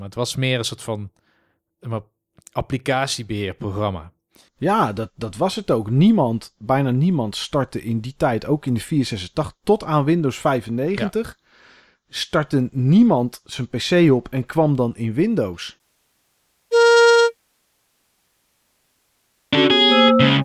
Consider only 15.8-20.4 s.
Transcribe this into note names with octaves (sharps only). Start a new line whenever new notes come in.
A#4
C#4 D4 F#4 A4
B3 G4 G#4 C#5
A#3 C5 E6
C#3 G#3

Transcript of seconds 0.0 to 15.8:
Het was meer een soort van een applicatiebeheerprogramma. Ja, dat, dat was het ook. Niemand, bijna niemand startte in die tijd, ook in de 486 tot aan Windows 95, startte niemand zijn PC op en kwam dan in Windows.